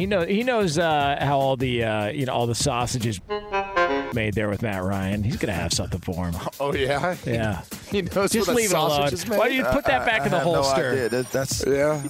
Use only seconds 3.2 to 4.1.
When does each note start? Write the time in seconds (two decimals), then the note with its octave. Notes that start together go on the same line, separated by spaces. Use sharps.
3.30 G#3
3.52 G3
3.77 F3
3.89 C#3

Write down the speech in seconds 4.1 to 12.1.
made there with Matt Ryan. He's going to have something for him. oh yeah. Yeah. he knows Just leave it alone. sausage is made. Why do you put that back I in the no holster? idea. That, that's Yeah.